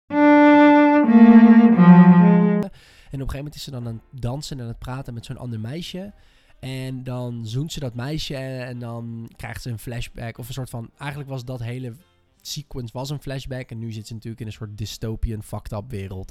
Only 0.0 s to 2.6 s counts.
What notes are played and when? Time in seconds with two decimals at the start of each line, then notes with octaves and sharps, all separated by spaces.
0.13 D4
1.06 A3 A#3
1.73 F3 F#3
2.22 G#3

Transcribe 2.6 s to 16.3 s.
En op een gegeven moment is ze dan aan het dansen en aan het praten met zo'n ander meisje. En dan zoent ze dat meisje en, en dan krijgt ze een flashback. Of een soort van... Eigenlijk was dat hele sequence was een flashback. En nu zit ze natuurlijk in een soort dystopian, fucked up wereld.